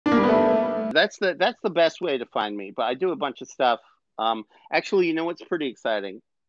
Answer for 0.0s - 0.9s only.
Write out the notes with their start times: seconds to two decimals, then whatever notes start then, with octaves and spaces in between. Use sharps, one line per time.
0.06 D4
0.12 A#3
0.17 G3
0.23 B3
0.29 A3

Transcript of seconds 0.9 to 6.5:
That's the that's the best way to find me. But I do a bunch of stuff. Um, actually, you know what's pretty exciting?